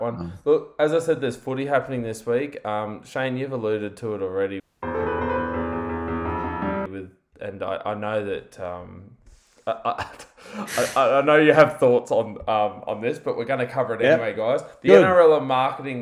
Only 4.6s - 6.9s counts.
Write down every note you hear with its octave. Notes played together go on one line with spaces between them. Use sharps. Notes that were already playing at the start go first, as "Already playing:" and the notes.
E2 C5
A4
E2
B4
E2 C5
B4
E2
E2
E2
E2
E2
F2
F2
G3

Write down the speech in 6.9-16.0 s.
with, and I, I know that. Um, I, I, I- I know you have thoughts on um, on this, but we're going to cover it Yep. anyway, guys. The Good. NRL are marketing